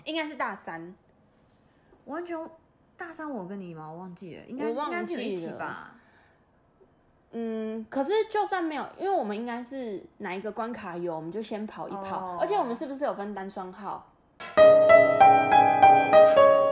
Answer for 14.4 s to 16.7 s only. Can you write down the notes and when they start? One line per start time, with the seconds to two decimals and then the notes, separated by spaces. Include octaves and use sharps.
14.57 D#5
14.89 E5
15.21 G5
15.52 G#5
15.82 G5
16.13 D#5
16.37 C#5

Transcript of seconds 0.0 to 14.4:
应该是大三。完全大三我跟你吗？我忘记了，应该应该是一起吧？嗯，可是就算没有，因为我们应该是哪一个关卡有，我们就先跑一跑。哦而且我们是不是有分单双号？